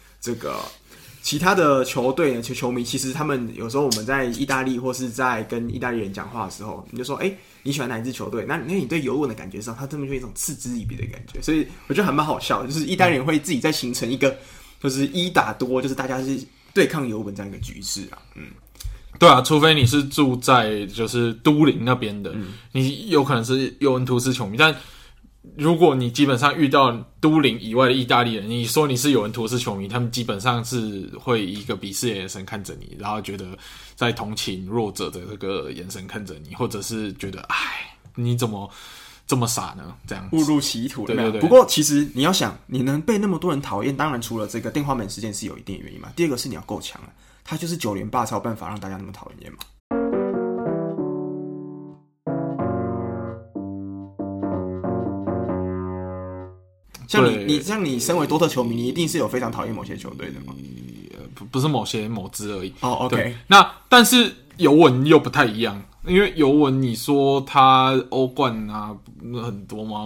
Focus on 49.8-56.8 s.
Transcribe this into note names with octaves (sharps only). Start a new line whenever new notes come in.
A#3 C#4
G3 B3
F#3 A#3
A#3
E3 G3
D3 F#3
C#3 E3
F#2 A#2
G2
G2
G2
F#2
F#2 A#2
G2
F#2 A#2
F#2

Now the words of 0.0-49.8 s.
这个其他的球队呢，球球迷其实他们有时候我们在意大利或是在跟意大利人讲话的时候，你就说：“哎、欸，你喜欢哪一支球队？”那那你对尤文的感觉上，他这么就一种嗤之以鼻的感觉。所以我觉得还蛮好笑的，就是意大利人会自己在形成一个。就是一打多，就是大家是对抗尤文这样一个局势啊。嗯，对啊，除非你是住在就是都灵那边的，嗯、你有可能是尤文图斯球迷。但如果你基本上遇到都灵以外的意大利人，你说你是尤文图斯球迷，他们基本上是会以一个鄙视的眼神看着你，然后觉得在同情弱者的这个眼神看着你，或者是觉得哎，你怎么？这么傻呢？这样误入歧途了。对对对。不过其实你要想，你能被那么多人讨厌，当然除了这个电话门事件是有一定原因嘛。第二个是你要够强啊，他就是九连霸才有办法让大家那么讨厌嘛。